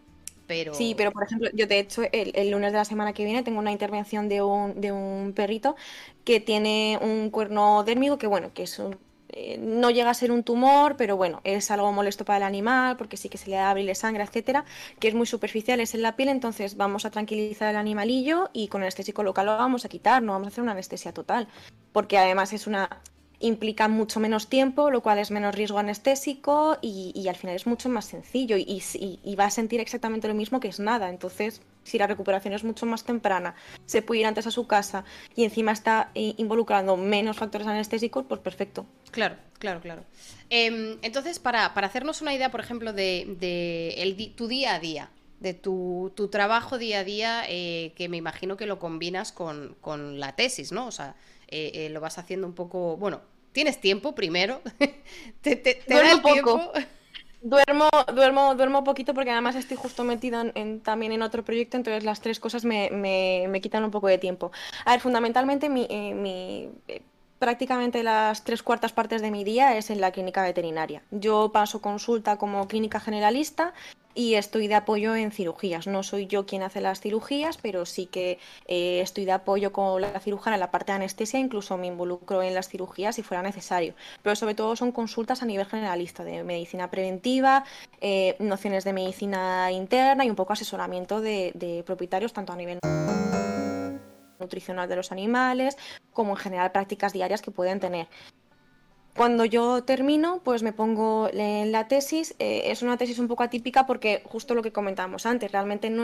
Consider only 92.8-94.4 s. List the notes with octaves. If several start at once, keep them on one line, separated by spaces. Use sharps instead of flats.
F2 D#3
F#2 G#3
G2 G#3
C#4